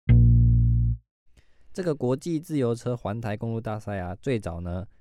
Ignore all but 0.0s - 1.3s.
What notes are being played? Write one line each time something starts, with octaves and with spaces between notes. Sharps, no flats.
A#1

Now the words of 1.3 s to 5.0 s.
这个国际自由车环台公路大赛啊，最早呢